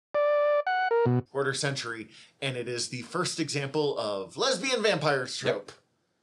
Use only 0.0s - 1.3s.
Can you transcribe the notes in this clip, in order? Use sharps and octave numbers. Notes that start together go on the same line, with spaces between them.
D5
F#5
A#4
B2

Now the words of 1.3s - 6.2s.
quarter century, and it is the first example of lesbian vampire trope.